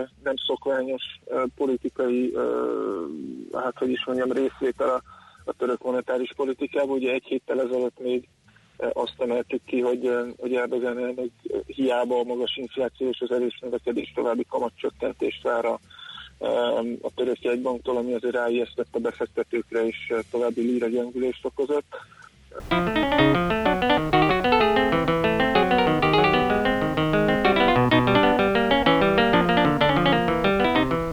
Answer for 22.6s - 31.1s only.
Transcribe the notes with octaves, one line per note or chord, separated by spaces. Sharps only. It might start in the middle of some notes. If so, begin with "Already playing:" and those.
F3 E4
A3
D#4
C#4
D4
C#3 D#4
F3
A3
F#3 D4
B3
D4
D#3
D#3 F#4
G4
F#3 F#4
B3
A4
A3 G#4
C4
E3
E3
A3
C4
F#3 G#4
B3
A#4
D#3
D#3 G4
F#3 G#4
G4
B3
G#3
C4
D#3
D#3
G#3
C4
G3 F#4
B3 E4
F4
B2
B2 D#4
G3
D4
B3
G3
A#3
C#4
E3 C#4
G3
A#3
F3 D4
A#3
D4
D3
D3 D4
C#4
F3
C#4
A#3
E3
G3
B3 E4
C3 D#4
E3